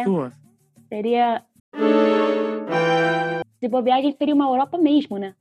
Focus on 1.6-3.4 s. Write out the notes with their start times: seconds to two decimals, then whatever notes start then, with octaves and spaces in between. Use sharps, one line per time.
1.77 A3 D4 D#4 G#4 A4 C#5
2.70 E3 F4 G5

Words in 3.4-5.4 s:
se bobear, a gente teria uma Europa mesmo, né?